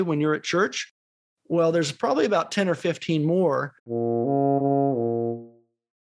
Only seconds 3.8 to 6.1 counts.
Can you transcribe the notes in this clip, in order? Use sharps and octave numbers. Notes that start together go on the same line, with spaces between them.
A#2
C#3
C#3
A#2